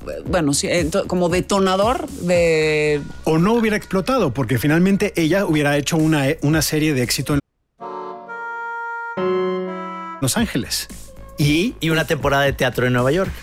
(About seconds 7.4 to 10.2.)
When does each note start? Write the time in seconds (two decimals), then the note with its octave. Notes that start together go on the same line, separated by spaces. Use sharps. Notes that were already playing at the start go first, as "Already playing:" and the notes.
7.80 D3 F#3 A#3
8.28 A#4
9.17 F#3 C6
9.67 E4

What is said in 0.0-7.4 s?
bueno, sí, como detonador de... o no hubiera explotado, porque finalmente ella hubiera hecho una, una serie de éxito en